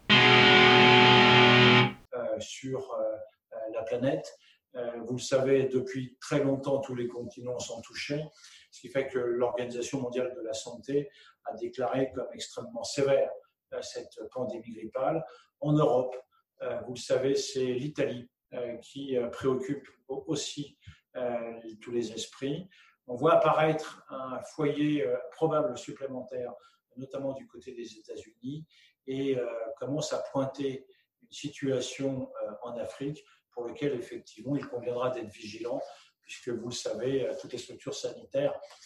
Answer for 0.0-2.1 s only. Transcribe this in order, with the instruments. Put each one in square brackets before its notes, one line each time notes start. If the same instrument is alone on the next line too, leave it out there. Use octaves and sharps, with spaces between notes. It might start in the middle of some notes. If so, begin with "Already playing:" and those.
[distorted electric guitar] B2 G#3